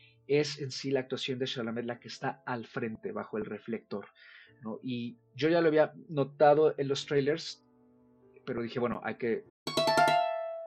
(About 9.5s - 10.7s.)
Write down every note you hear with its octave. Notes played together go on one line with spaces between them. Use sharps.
C#6
E5
A5
F5
E5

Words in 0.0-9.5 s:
es en sí la actuación de Chalamet la que está al frente, bajo el reflector, ¿no? Y yo ya lo había notado en los trailers, pero dije, bueno, hay que,